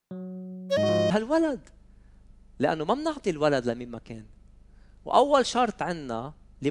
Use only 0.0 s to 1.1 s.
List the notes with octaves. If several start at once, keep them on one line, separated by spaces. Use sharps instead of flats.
F#3
C#5
G#2 G#3 D#5
F#4
F3 F4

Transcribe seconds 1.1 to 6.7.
هالولد. لأنه ما بنعطي الولد لمين ما كان. وأول شرط عندنا اللي